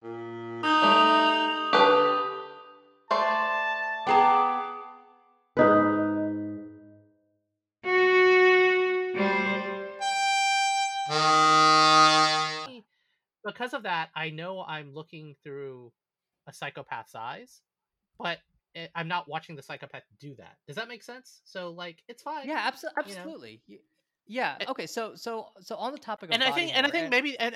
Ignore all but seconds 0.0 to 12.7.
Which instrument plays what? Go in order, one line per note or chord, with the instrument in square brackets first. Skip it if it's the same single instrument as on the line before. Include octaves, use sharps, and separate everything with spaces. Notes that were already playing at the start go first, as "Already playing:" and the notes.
[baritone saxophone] A#2
[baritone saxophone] D#4 [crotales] D#6 G6 G7
[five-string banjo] G3 A3 [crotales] D#6 G6 F7
[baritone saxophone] D3 [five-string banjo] G4 A4 B4
[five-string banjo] A3 C5 D5 [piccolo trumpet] A5
[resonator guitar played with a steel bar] B3 G#4 A5 [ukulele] G5 A#5 [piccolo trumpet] D6
[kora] G#2 D#4 B4
[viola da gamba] F#4
G3 C5
[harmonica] G5
D#3